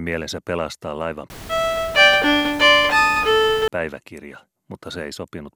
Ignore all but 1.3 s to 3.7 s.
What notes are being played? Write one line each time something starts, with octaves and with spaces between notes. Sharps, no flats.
E5
D5 G5
D4
D5 C6
A5 D#6
A4